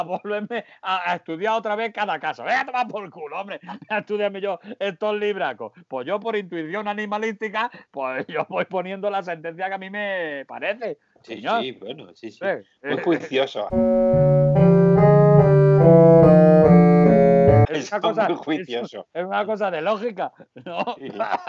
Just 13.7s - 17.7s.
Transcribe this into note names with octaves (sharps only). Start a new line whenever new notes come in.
F#3 A#3
D3
F3 G3
D3 G#3
D3 G3
E3 F3
D#3 F3
D3 F3
C#3 A3
A2 D3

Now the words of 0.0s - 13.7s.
volverme a, a estudiar otra vez cada caso. Voy a tomar por culo, hombre, a estudiarme yo estos libracos. Pues yo por intuición animalística, pues yo voy poniendo la sentencia que a mí me parece. Sí, señor. sí, bueno, sí, sí. Eh, Muy eh, juicioso,